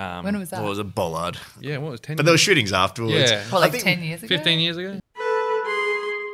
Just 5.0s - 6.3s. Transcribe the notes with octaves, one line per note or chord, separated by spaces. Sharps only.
A4 B4
G#4 C6